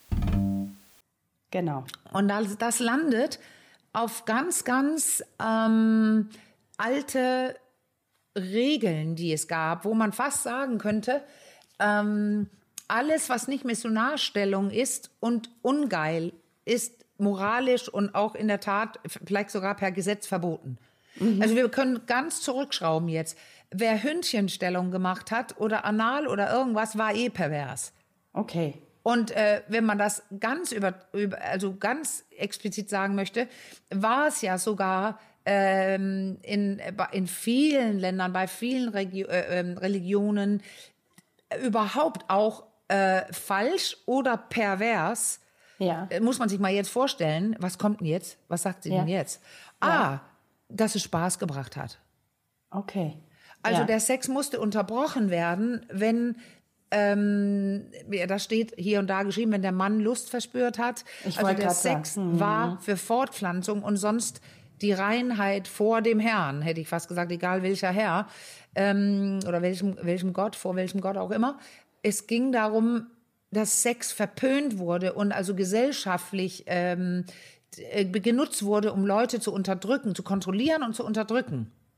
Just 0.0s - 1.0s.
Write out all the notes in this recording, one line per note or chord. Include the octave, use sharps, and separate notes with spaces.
G2
A2
G2
F2
G2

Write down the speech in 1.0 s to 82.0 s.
Genau. Und das, das landet auf ganz, ganz ähm, alte Regeln, die es gab, wo man fast sagen könnte, ähm, alles, was nicht Missionarstellung ist und ungeil, ist moralisch und auch in der Tat vielleicht sogar per Gesetz verboten. Mhm. Also wir können ganz zurückschrauben jetzt. Wer Hündchenstellung gemacht hat oder Anal oder irgendwas, war eh pervers. Okay. Und äh, wenn man das ganz über, über, also ganz explizit sagen möchte, war es ja sogar ähm, in, in vielen Ländern, bei vielen Regio äh, ähm, Religionen überhaupt auch äh, falsch oder pervers. Ja. Äh, muss man sich mal jetzt vorstellen, was kommt denn jetzt? Was sagt sie ja. denn jetzt? Ah, ja. dass es Spaß gebracht hat. Okay. Also ja. der Sex musste unterbrochen werden, wenn ähm, da steht hier und da geschrieben, wenn der Mann Lust verspürt hat. Ich also der Sex sagen. war mhm. für Fortpflanzung und sonst die Reinheit vor dem Herrn, hätte ich fast gesagt, egal welcher Herr ähm, oder welchem, welchem Gott, vor welchem Gott auch immer. Es ging darum, dass Sex verpönt wurde und also gesellschaftlich ähm, äh, genutzt wurde, um Leute zu unterdrücken, zu kontrollieren und zu unterdrücken.